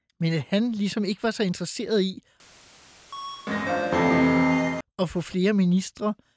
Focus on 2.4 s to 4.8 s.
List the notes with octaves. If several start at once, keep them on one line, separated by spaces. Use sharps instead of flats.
C#6
A1 F#2 G#3 A#6
D4 F4 C5
F2 C3 E3 A3 E4 D#5 C7
C3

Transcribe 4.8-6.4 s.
at få flere ministre